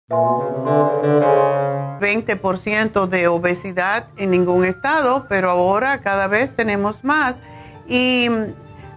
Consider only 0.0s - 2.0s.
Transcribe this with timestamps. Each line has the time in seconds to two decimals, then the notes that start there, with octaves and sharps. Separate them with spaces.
0.10 A#2 B4 E5 G#5 C6
0.24 B2
0.38 C#3
0.51 C3
0.65 D3 B4 E5 G#5 C6
0.84 C#3
1.02 D3
1.20 C#3 G#4 C5 D#5 G#5 C6